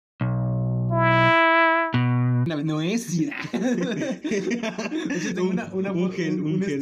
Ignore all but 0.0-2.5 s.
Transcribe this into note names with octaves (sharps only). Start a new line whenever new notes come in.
B1
E4
B2